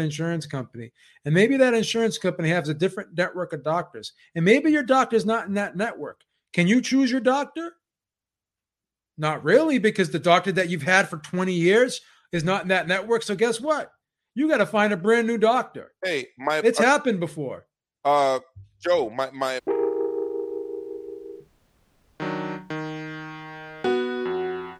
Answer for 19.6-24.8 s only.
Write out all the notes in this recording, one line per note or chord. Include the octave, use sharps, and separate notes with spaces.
E4 G4 G#4 A#4
D#3 F#3 D4
D#3
B3 F#4
F2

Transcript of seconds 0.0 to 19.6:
insurance company, and maybe that insurance company has a different network of doctors, and maybe your doctor's not in that network. Can you choose your doctor? Not really, because the doctor that you've had for 20 years is not in that network. So guess what? You got to find a brand new doctor. Hey, my It's uh, happened before. Uh, Joe, my my